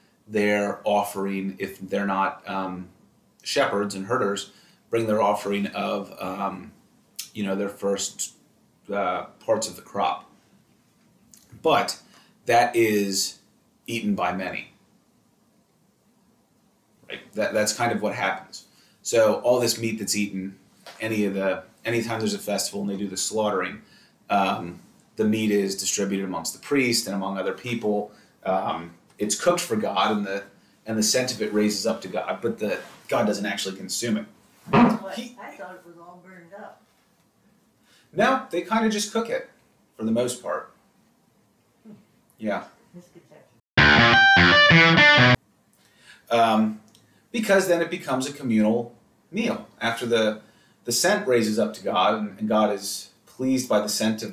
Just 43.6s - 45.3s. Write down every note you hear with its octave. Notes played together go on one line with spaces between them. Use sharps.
D2
A#2
G5
F2
D5
E3
D4
B2